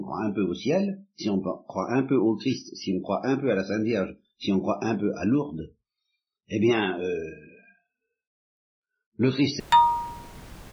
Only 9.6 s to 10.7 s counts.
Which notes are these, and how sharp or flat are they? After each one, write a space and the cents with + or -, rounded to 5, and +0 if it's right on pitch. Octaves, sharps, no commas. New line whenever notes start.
A#5 +20 D#6 -25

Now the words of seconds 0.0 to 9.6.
croit un peu au ciel, si on croit un peu au Christ, si on croit un peu à la Sainte Vierge, si on croit un peu à Lourdes, eh bien, euh, le Christ